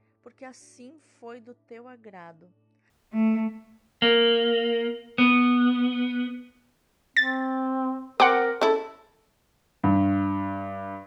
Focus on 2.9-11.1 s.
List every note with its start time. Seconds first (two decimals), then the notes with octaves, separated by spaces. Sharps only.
3.13 A3
4.02 A#3
5.18 B3
7.17 C4 A6
8.20 C4 A#4 F#5 D6
8.61 C#3 E4 A4
9.84 G2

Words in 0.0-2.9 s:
porque assim foi do teu agrado.